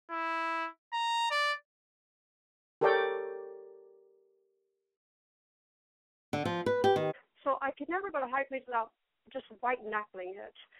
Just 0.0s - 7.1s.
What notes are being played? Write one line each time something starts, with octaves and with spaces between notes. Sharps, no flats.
E4
A#5
D5
G4 A4 A#4 C#5 D5 G5
D3
F3
B4
G4
D#3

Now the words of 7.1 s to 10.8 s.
So I could never go to a high place without just white knuckling it.